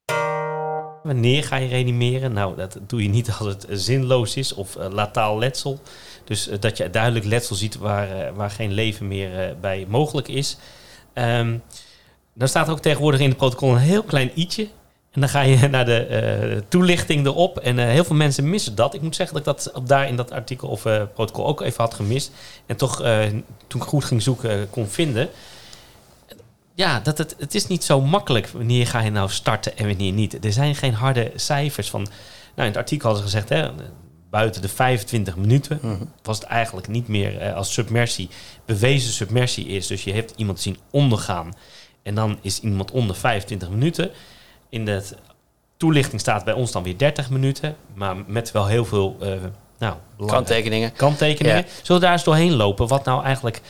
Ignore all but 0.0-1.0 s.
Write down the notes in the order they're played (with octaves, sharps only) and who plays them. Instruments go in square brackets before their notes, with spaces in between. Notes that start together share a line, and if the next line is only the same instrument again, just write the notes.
[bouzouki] D#3 D5